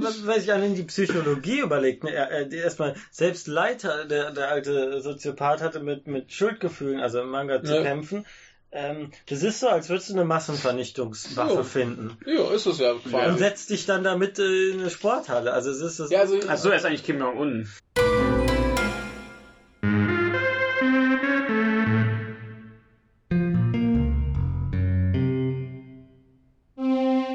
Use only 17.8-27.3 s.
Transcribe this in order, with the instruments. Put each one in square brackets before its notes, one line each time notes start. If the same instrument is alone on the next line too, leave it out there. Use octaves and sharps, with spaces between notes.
[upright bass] B1 A2 [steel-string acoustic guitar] D#4 [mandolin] B4 D6
[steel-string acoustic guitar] B2 D3 C4
[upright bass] A#1 B3
[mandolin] E4
[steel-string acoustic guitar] G#3 F4 [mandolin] A#3
[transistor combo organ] G#2
F4
C5
C4
C#4
A3
A2
[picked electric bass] F3
A#2
A#3
C#2
F1
F#2
C3
[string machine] C4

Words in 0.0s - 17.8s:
Was, wenn ich an die Psychologie überlegt, ne, er, er, erstmal, selbst Leiter, der, der alte Soziopath hatte mit, mit Schuldgefühlen, also im Manga zu Ja. kämpfen. Ähm, das ist so, als würdest du eine Massenvernichtungswaffe Ja. finden. Ja, ist es ja Und quasi. setzt dich dann damit in eine Sporthalle. Also es ist das. Ja, also Ach so, er ist eigentlich Kim Jong-un.